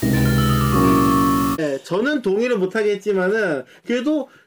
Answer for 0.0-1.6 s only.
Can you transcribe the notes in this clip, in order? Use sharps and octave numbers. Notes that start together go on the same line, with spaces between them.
C#2 C3 D#3 A#6
A6
F6
E6
D#6
D6
A#2 F#3 A#3 C#4 E4 C#6
D6
C#6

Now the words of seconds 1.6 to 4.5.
예, 저는 동의를 못하겠지만은 그래도